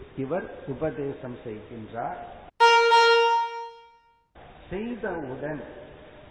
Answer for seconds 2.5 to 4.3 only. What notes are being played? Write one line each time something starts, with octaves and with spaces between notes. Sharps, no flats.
A#4
A#4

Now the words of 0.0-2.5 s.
இவர் உபதேசம் செய்கின்றார்.